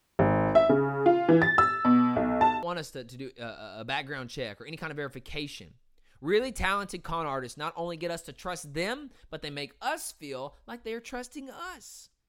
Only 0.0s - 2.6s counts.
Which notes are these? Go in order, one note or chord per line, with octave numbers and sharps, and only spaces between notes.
G#1
E5
C#3
F4
E3
A6
E6
B2
B1
A5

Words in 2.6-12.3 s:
want us to, to do a, a background check or any kind of verification. Really talented con artists not only get us to trust them, but they make us feel like they are trusting us.